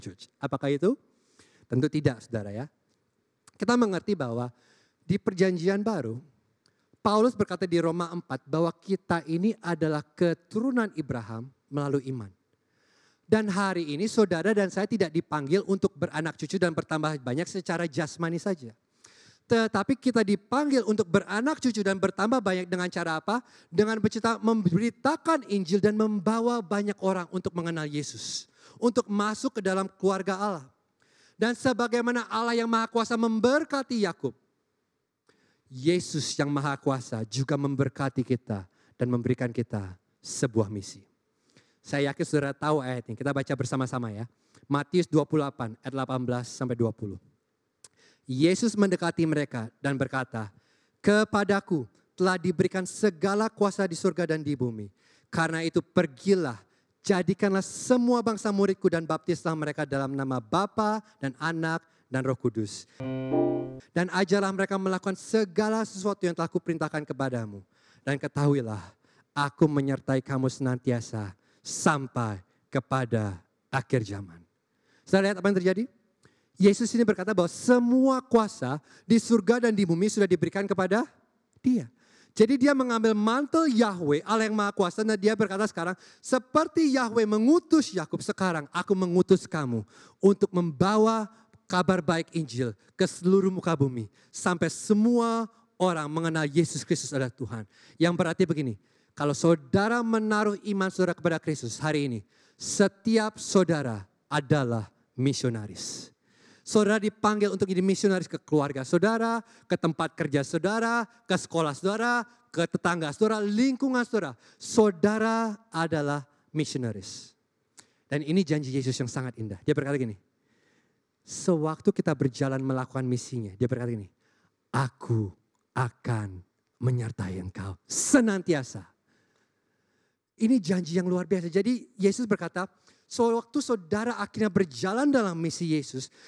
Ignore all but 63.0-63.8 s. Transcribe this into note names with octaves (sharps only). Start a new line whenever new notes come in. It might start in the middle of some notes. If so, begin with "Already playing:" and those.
Already playing: C3
D4 F4 A4 D#5 G5